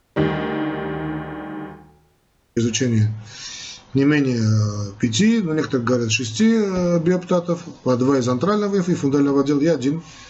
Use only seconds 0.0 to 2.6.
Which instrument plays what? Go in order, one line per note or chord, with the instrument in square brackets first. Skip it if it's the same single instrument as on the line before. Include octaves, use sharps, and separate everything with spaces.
[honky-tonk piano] D2 D#3 G3